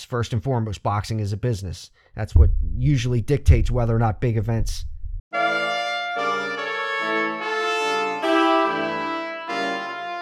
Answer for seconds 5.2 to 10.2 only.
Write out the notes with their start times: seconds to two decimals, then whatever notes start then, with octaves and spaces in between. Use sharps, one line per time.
5.32 E3 A3 E4 D5 F5
6.15 C#3 G3 D4 A#4 D5
6.57 A4 C#5
6.99 E3 A3 E4
7.39 F4 A4
7.81 C#3 G3 D4
8.23 E4 G4
8.64 G2 E3 A3 D4 E4
9.47 C#3 G3 A#3 C#4 E4 F4
9.89 F4